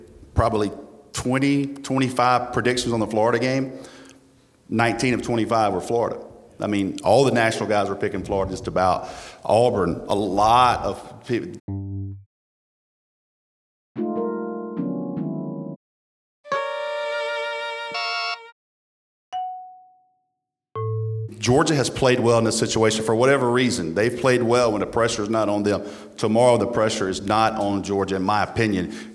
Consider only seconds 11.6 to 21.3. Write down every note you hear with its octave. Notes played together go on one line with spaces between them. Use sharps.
G2
G#3 A3 D#4 F4
G3 A#4
D3 F3 F#3 B3 C#4 D4
D#3 F#3 G#3 C4 E4
A#4 C#5 D5
F5 C#6 E6
F#5
A2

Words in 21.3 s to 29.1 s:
Georgia has played well in this situation for whatever reason. They've played well when the pressure is not on them. Tomorrow, the pressure is not on Georgia, in my opinion.